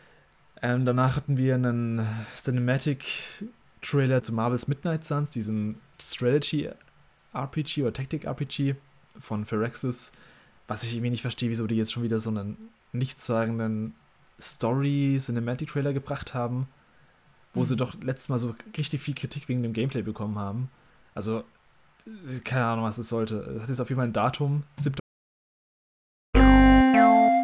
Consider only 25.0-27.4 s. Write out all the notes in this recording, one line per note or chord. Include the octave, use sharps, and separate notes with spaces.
G1 C4
A3 F5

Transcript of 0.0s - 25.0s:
Ähm, danach hatten wir einen Cinematic-Trailer zu Marvel's Midnight Suns, diesem Strategy-RPG oder Tactic-RPG von Phyrexis, was ich irgendwie nicht verstehe, wieso die jetzt schon wieder so einen nichtssagenden Story-Cinematic-Trailer gebracht haben, wo mhm. sie doch letztes Mal so richtig viel Kritik wegen dem Gameplay bekommen haben. Also, keine Ahnung, was es sollte. Es hat jetzt auf jeden Fall ein Datum, 7.